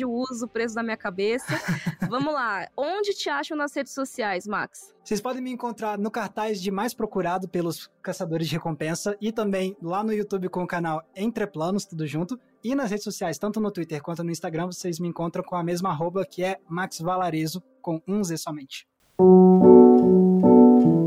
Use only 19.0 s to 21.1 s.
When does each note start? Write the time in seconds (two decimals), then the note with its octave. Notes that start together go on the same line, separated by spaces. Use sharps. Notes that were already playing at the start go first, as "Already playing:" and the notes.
19.19 F#3
19.61 B3 D4 F#4 A4
20.02 F#3
20.43 B3 D4 F#4 A4
20.84 E3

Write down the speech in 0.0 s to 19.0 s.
uso preso na minha cabeça. vamos lá. Onde te acham nas redes sociais, Max? Vocês podem me encontrar no cartaz de mais procurado pelos caçadores de recompensa e também lá no YouTube com o canal Entre Planos, tudo junto. E nas redes sociais, tanto no Twitter quanto no Instagram, vocês me encontram com a mesma arroba que é Max Valarezo, com um Z somente.